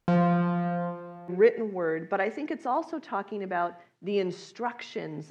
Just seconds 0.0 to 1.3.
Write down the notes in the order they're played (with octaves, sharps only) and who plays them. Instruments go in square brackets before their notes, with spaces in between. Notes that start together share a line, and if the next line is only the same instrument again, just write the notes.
[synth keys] F3